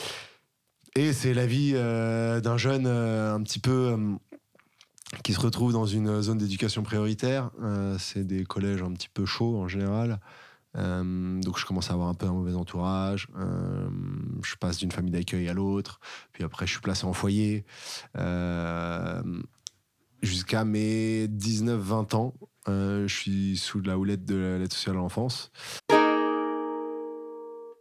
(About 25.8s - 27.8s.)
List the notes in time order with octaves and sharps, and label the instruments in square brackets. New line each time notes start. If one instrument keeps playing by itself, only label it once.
[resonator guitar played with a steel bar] A#3 D#4 G#4 A#4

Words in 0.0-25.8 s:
et c'est la vie d'un jeune un petit peu qui se retrouve dans une zone d'éducation prioritaire. c'est des collèges un petit peu chauds en général. Euh, donc je commence à avoir un peu un mauvais entourage. Euh, je passe d'une famille d'accueil à l'autre. Puis après, je suis placé en foyer. Euh, Jusqu'à mes 19-20 ans, je suis sous la houlette de l'aide sociale à l'enfance.